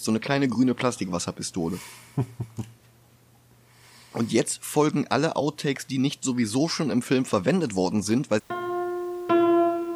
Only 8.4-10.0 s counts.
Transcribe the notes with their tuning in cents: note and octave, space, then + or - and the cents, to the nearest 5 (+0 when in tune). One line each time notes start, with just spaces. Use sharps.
F4 +25
F4 -40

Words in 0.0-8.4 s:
So eine kleine grüne Plastikwasserpistole. Und jetzt folgen alle Outtakes, die nicht sowieso schon im Film verwendet worden sind, weil